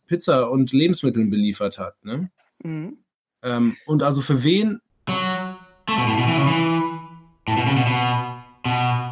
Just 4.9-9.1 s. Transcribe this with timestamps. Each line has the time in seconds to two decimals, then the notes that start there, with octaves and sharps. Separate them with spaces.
5.09 F#3
5.89 A3
5.98 B2
6.08 A2
6.18 B2
6.28 E3
6.38 C#3
6.47 E3
7.48 A2
7.57 B2
7.67 C#3
7.77 B2
7.87 B2
8.65 B2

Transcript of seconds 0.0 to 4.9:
Pizza und Lebensmitteln beliefert hat. Ne? Mhm. Ähm, und also für wen